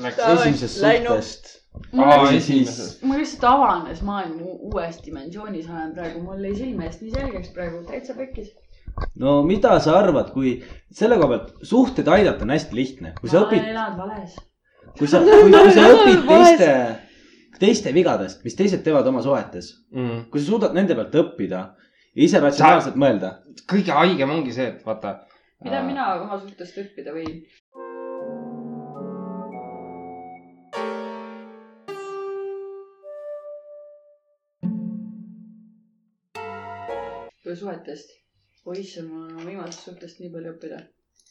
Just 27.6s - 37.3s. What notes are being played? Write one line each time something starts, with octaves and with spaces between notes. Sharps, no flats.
C4 F4 A#4 C5
D#2 G#2 D3 A#3 B3
G2 F#3 A3 C#4 G#4
F2 B2 F#5
A3 G4 A4 A#4 C#5 D5
G4
D5
F3 F#3 A3
G2 A4 F5 A#5 B5
A#1 A#4 C#5 G#5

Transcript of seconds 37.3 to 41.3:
või suhetest? oi issand, mul on viimasest suhtest nii palju õppida